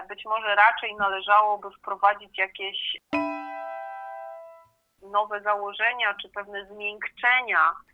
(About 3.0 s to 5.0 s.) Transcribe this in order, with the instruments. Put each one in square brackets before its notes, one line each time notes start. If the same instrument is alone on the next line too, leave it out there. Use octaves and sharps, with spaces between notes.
[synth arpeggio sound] D4 [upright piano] E5 B5 D#7 [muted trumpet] G5